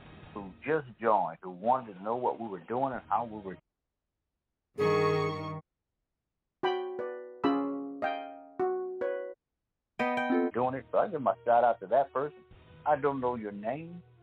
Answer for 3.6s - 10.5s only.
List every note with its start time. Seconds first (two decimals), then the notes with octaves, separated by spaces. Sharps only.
4.78 G2 D#3 G#4 C#6
6.63 F#4 G5 B5
6.99 B4 D5
7.44 C#4 F4 G#4 B5 D6 E6
8.02 D#5 F5 G5
8.60 F#4
9.01 B4 C#5
9.99 B3 D#5 G5
10.17 G5
10.30 C4 F4 A4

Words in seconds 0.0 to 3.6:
who just joined, who wanted to know what we were doing and how we were